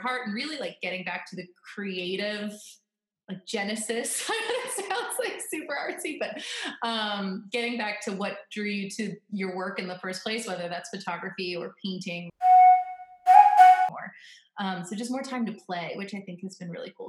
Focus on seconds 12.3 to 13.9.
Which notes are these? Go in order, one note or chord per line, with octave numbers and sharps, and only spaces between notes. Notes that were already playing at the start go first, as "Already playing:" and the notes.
F#5
F#5
G#5
F#5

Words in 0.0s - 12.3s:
heart and really like getting back to the creative like genesis. Sounds like super artsy but um, getting back to what drew you to your work in the first place whether that's photography or painting